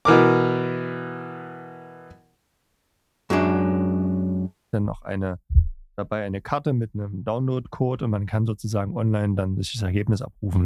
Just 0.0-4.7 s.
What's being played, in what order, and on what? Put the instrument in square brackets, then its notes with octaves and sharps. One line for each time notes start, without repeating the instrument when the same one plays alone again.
[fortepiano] B2 E3 A#4 D6
[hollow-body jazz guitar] F#2 F#3 G#3 D4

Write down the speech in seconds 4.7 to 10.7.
dann noch eine dabei eine Karte mit einem Download-Code und man kann sozusagen online dann sich das Ergebnis abrufen